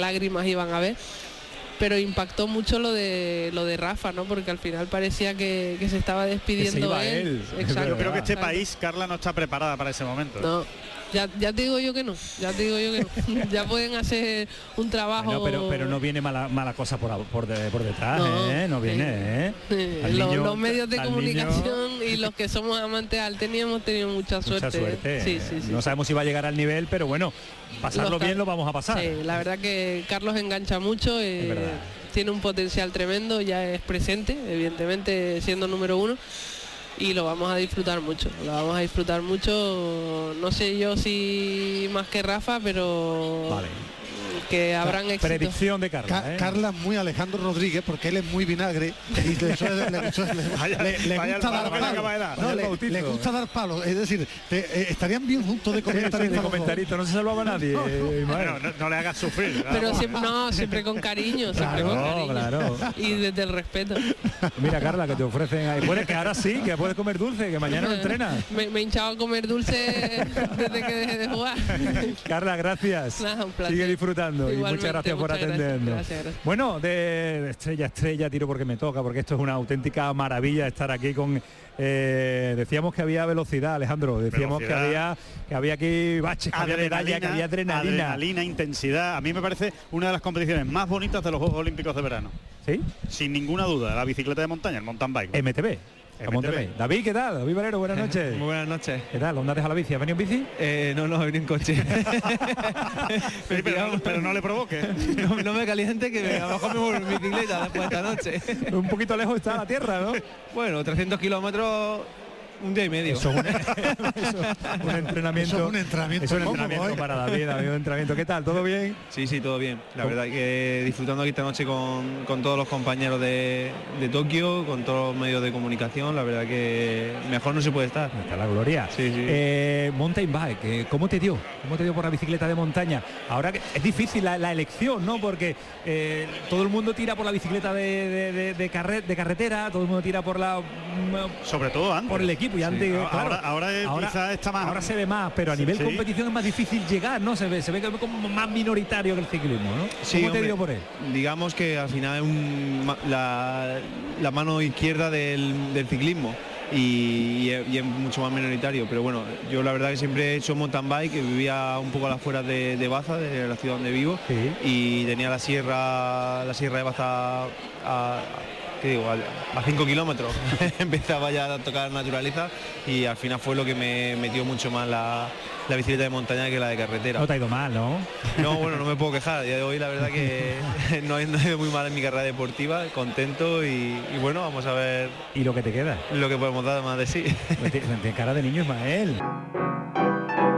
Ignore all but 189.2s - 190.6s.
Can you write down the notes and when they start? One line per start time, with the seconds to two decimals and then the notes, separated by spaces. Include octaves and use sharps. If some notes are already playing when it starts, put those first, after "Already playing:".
Already playing: E2 C#3 F#3 G#5
189.54 E2 C#3 F#3
189.95 C#3 E3 G3 B3 G5
190.29 A5
190.37 C#3 E3 G3 B3 G#5